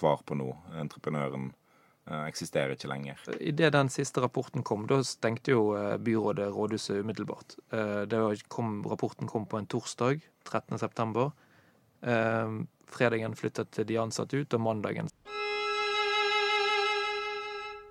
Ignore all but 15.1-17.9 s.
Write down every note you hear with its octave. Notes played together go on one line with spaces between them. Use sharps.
G#4 E6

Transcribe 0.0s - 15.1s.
svar på nå. Entreprenøren eksisterer ikke lenger. Idet den siste rapporten kom, da stengte jo eh, byrådet rådhuset umiddelbart. Eh, kom, rapporten kom på en torsdag, 13.9. Fredagen flyttet de ansatte ut, og mandagen